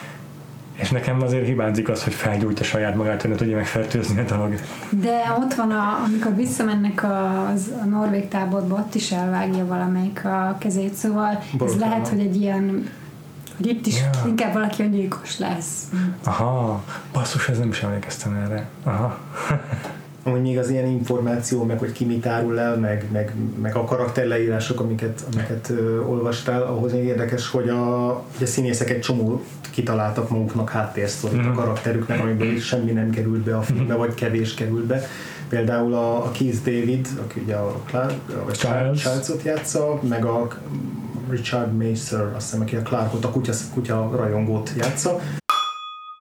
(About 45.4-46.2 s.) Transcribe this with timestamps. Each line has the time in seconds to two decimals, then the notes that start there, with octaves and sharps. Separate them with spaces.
45.50 D#6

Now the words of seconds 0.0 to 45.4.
És nekem azért hibázik az, hogy felgyújtja saját magát, hogy ne tudja megfertőzni a dolog. De ott van, a, amikor visszamennek az, a norvég táborba, ott is elvágja valamelyik a kezét, szóval ez Borotválva. lehet, hogy egy ilyen itt is Ja. inkább valaki öngyilkos lesz. Aha, basszus, ez nem is emlékeztem erre. Aha. Amúgy még az ilyen információ, meg hogy ki mit árul el, meg, meg, meg a karakterleírások, amiket, amiket ö, olvastál, ahhoz még érdekes, hogy a, hogy a színészek egy csomó kitaláltak maguknak háttérsztorit Mhm. a karakterüknek, amiből semmi nem került be a filmbe, vagy kevés került be. Például a, a Keith David, aki ugye a Clark, vagy Childs. Childs-ot játsza, meg a, Richard Macer, azt hiszem, aki a Clarkot, a kutya, kutya rajongót játsza,